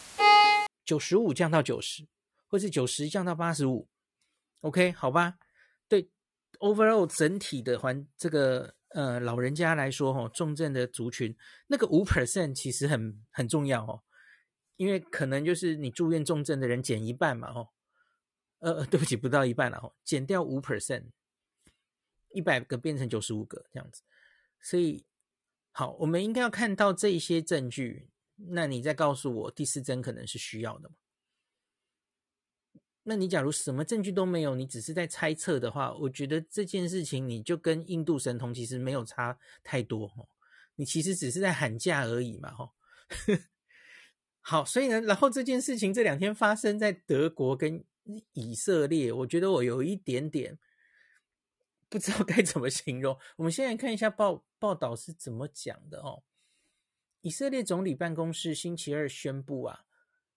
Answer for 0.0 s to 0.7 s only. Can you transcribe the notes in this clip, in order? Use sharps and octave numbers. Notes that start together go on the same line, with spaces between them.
G#4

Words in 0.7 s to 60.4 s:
九十五降到九十，或是九十降到八十五。OK，好吧。Overall 整体的环这个呃老人家来说哈，重症的族群 那个五 percent 其实很很重要哦，因为可能就是你住院重症的人减一半嘛哦，呃对不起不到一半了哦，减掉五 percent，一百个变成九十五个这样子，所以好，我们应该要看到这一些证据，那你再告诉我第四针可能是需要的吗？那你假如什么证据都没有，你只是在猜测的话，我觉得这件事情你就跟印度神童其实没有差太多哦。你其实只是在喊价而已嘛，哈。好，所以呢，然后这件事情这两天发生在德国跟以色列，我觉得我有一点点不知道该怎么形容。我们先来看一下报报道是怎么讲的哦。以色列总理办公室星期二宣布啊。